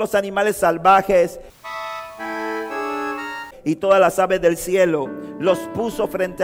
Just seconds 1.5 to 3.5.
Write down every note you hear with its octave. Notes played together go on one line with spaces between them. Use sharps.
E5 A5 B5 C#6 D#6
A3 E4 A4 G5 G#5 B5
D4 G#4 C#5 E6
A#5 F6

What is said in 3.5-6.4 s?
y todas las aves del cielo. Los puso frente